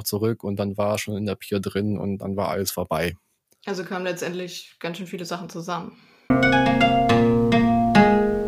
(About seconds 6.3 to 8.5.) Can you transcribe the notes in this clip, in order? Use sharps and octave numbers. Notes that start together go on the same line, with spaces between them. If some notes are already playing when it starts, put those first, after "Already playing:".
Already playing: C3 A#3
F#5
G#5
A#3
F5
A#2
A#3
G#3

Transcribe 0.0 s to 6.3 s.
zurück und dann war er schon in der Pier drin und dann war alles vorbei. Also kamen letztendlich ganz schön viele Sachen zusammen.